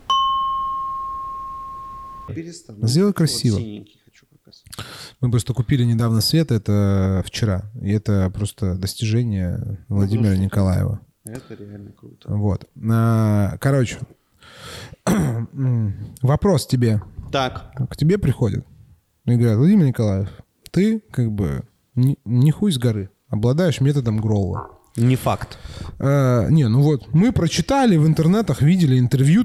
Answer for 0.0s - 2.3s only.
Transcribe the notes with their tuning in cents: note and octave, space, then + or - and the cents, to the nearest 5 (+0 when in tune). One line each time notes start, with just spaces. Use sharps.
C6 +45